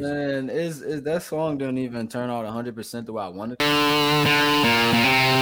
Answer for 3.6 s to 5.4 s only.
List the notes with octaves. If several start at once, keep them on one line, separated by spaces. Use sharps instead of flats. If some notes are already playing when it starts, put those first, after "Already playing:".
Already playing: D3
D3
A#2
A#2
C3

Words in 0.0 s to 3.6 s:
Man, is is that song didn't even turn out 100 percent the way I wanted